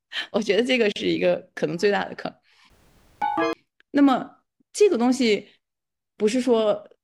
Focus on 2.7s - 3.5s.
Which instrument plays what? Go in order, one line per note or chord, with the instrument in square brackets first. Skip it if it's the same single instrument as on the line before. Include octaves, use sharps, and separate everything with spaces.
[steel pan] F#5 [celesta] G#5 A5
[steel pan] E4 G#5 C6 [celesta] A#4 D6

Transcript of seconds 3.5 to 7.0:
那么这个东西不是说。